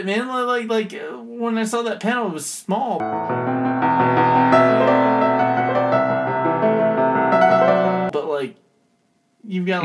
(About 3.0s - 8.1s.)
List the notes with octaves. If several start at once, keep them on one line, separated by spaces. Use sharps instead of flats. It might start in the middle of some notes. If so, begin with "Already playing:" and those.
Already playing: A2 F#5
E2
B2
C4
C4
E2
B2
E2
C4
B2 E5
A3
C5
C4 D5
A3
B2 E5
B2 F#5
B2 F#5
C5
C4 D5
C2 E5
C2
C3
E3
A3
A3
C3
C2
F#3 E5
F#5
C2 E5
C5
F#3 D5
F#3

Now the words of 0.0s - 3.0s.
man. Like, like, like uh, when I saw that panel, it was small,